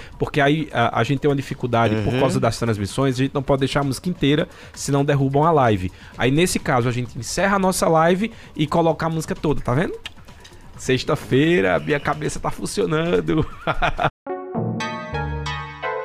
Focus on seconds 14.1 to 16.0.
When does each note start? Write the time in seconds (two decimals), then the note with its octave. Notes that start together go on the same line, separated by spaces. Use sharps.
14.27 C#4 F#4
14.55 A#2 D#3 F3 A3 A#3
14.80 D#5 A5 C#6 D#6 G6 B6
15.12 D2 D3 A#4 G#5
15.46 A5 B5 C#6 D#6 G6 A#6
15.83 A4 B4 C5 E5 F#5